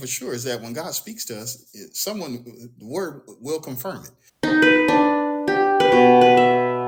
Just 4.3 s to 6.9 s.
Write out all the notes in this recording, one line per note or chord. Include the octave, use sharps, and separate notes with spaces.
D#4
B4
D4
G4
B4
B2
B4
E5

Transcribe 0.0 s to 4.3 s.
for sure is that when God speaks to us, someone, the word will confirm it.